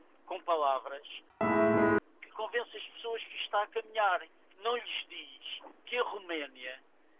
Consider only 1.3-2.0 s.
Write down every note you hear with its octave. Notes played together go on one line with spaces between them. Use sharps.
A2 G#3 E5
A2 G#3